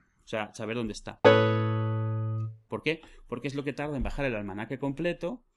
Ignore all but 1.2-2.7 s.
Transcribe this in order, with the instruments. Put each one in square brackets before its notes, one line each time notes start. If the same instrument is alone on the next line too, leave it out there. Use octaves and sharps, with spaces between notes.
[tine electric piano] A2 D#6 [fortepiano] A4 B4 C#5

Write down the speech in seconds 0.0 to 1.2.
O sea, saber dónde está.